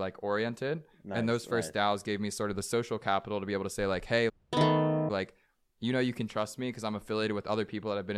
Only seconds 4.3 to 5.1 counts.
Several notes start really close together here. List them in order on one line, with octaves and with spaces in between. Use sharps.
B3 D#3 A3